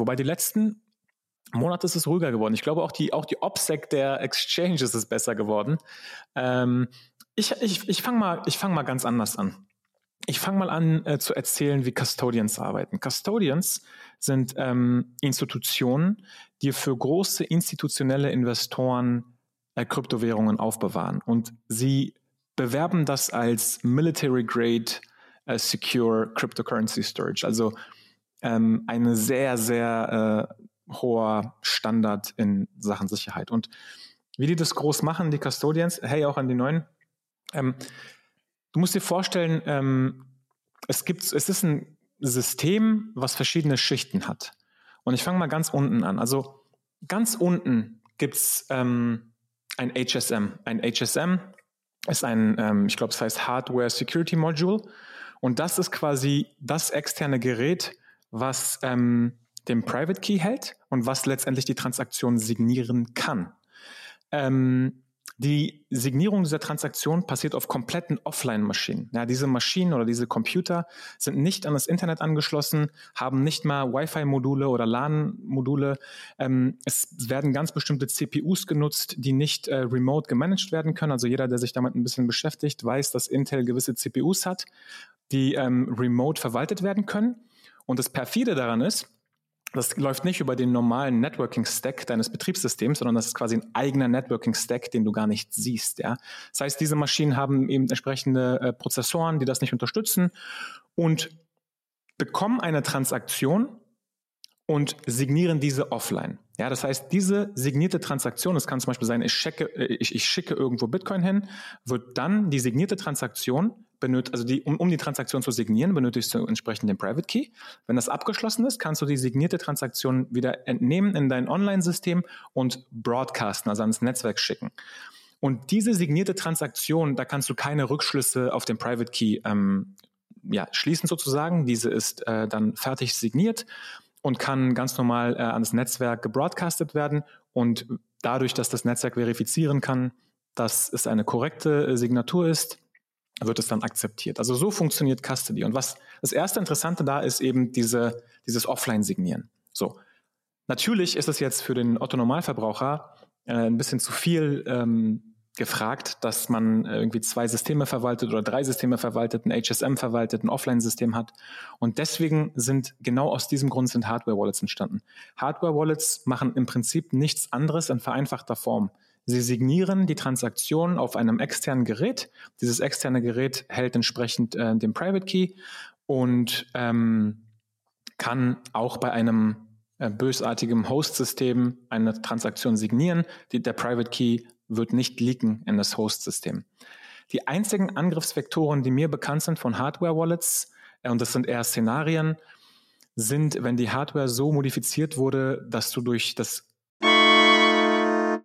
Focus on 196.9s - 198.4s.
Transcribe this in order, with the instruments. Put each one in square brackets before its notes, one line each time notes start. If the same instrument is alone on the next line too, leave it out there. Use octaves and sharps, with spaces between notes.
[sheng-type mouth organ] A3 D#4 F4 [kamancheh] B5 C#6